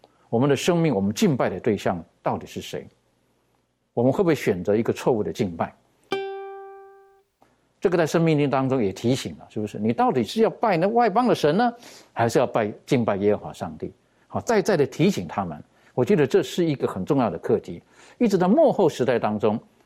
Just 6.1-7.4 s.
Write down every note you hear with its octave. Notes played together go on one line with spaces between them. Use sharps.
G4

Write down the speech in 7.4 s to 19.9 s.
这个在生命经当中也提醒了，是不是？你到底是要拜那外邦的神呢，还是要拜敬拜耶和华上帝？好，再再的提醒他们，我觉得这是一个很重要的课题。一直到幕后时代当中，